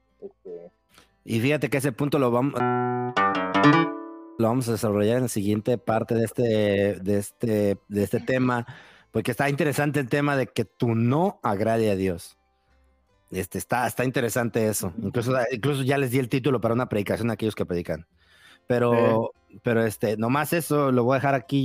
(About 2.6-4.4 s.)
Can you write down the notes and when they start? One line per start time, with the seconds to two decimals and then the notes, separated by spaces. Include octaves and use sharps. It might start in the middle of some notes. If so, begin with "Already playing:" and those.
Already playing: B2
3.17 G2
3.35 F#2
3.54 G2
3.63 D3
3.73 E3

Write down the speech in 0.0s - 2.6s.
este, y fíjate que ese punto lo vamos,